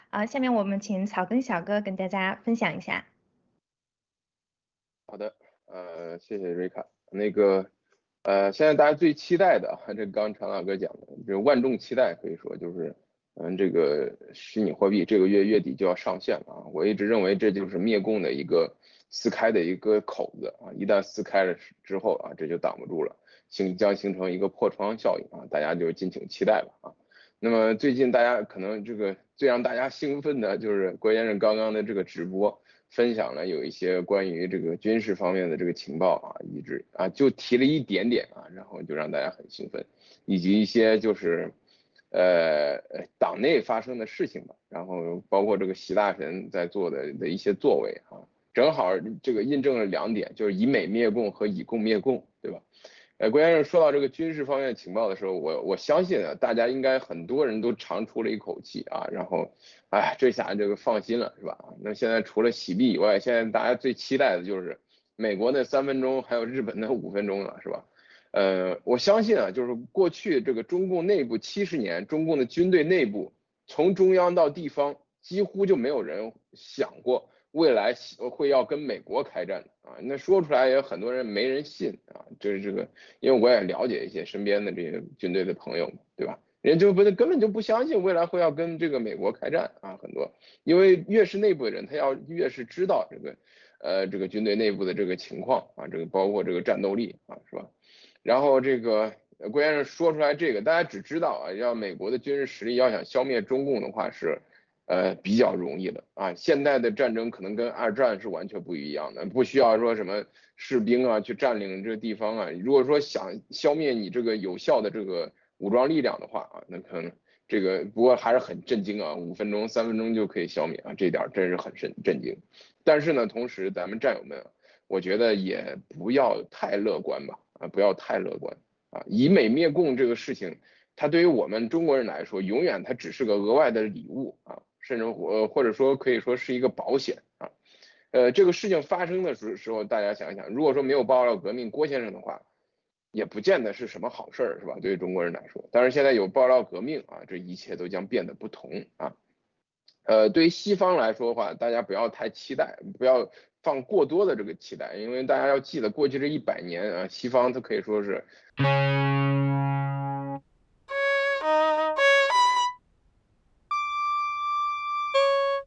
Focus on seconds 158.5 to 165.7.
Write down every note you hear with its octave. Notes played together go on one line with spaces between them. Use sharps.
C#3 C#4
C#5
D#4
C#5
B5
D6
C#5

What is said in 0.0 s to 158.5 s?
啊，下面我们请草根小哥跟大家分享一下。好的，呃，谢谢瑞卡。那个，呃，现在大家最期待的，这刚常老哥讲的，这万众期待，可以说就是，嗯，这个虚拟货币这个月月底就要上线了啊。我一直认为这就是灭共的一个撕开的一个口子啊，一旦撕开了之后啊，这就挡不住了，形将形成一个破窗效应啊，大家就敬请期待吧啊。那么最近大家可能这个最让大家兴奋的就是郭先生刚刚的这个直播。分享了有一些关于这个军事方面的这个情报啊，一直啊就提了一点点啊，然后就让大家很兴奋，以及一些就是呃党内发生的事情吧，然后包括这个习大神在做的的一些作为啊，正好这个印证了两点，就是以美灭共和以共灭共，对吧？呃，郭先生说到这个军事方面情报的时候，我我相信啊，大家应该很多人都长出了一口气啊，然后，哎，这下这个放心了，是吧？那现在除了洗币以外，现在大家最期待的就是美国那三分钟，还有日本那五分钟了，是吧？呃，我相信啊，就是过去这个中共内部七十年，中共的军队内部从中央到地方，几乎就没有人想过。未来会要跟美国开战的啊，那说出来也很多人没人信啊，就是这个，因为我也了解一些身边的这些军队的朋友，对吧？人就不根本就不相信未来会要跟这个美国开战啊，很多，因为越是内部的人，他要越是知道这个，呃，这个军队内部的这个情况啊，这个包括这个战斗力啊，是吧？然后这个郭先生说出来这个，大家只知道啊，要美国的军事实力要想消灭中共的话是。呃，比较容易的啊，现代的战争可能跟二战是完全不一样的，不需要说什么士兵啊去占领这个地方啊。如果说想消灭你这个有效的这个武装力量的话啊，那可能这个不过还是很震惊啊，五分钟、三分钟就可以消灭啊，这点真是很震震惊。但是呢，同时咱们战友们，我觉得也不要太乐观吧，啊，不要太乐观啊，以美灭共这个事情，它对于我们中国人来说，永远它只是个额外的礼物啊。甚至或或者说可以说是一个保险啊，呃，这个事情发生的时时候，大家想一想，如果说没有爆料革命郭先生的话，也不见得是什么好事儿，是吧？对于中国人来说，但是现在有爆料革命啊，这一切都将变得不同啊。呃，对于西方来说的话，大家不要太期待，不要放过多的这个期待，因为大家要记得，过去这一百年啊，西方它可以说是，